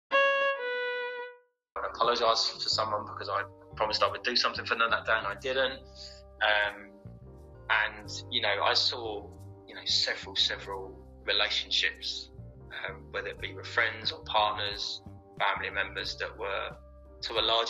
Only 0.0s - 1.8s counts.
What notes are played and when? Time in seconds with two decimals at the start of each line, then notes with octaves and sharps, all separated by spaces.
0.12 C#5
0.57 B4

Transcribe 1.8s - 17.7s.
and apologise to someone because I promised I would do something for them that day and I didn't? Um, and you know, I saw know several several relationships, um, whether it be with friends or partners, family members that were to a large